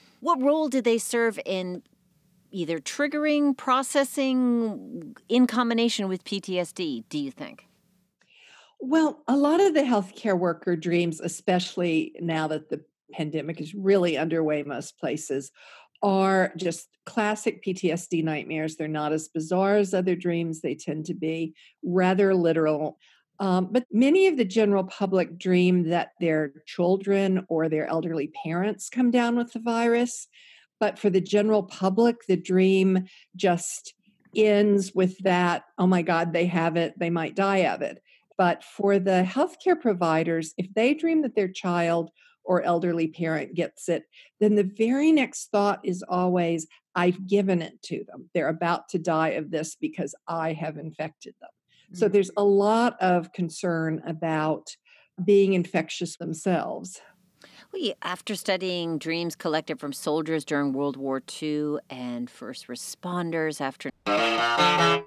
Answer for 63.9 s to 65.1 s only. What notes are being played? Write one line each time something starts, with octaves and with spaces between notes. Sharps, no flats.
G2
A2
A#2
D3 F3
C#3 E3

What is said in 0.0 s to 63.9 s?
What role do they serve in either triggering, processing in combination with PTSD, do you think? Well, a lot of the healthcare worker dreams, especially now that the pandemic is really underway most places, are just classic PTSD nightmares. They're not as bizarre as other dreams, they tend to be rather literal. Um, but many of the general public dream that their children or their elderly parents come down with the virus. But for the general public, the dream just ends with that, oh my God, they have it, they might die of it. But for the healthcare providers, if they dream that their child or elderly parent gets it, then the very next thought is always, I've given it to them. They're about to die of this because I have infected them. Mm-hmm. So there's a lot of concern about being infectious themselves. Well, after studying dreams collected from soldiers during World War II and first responders after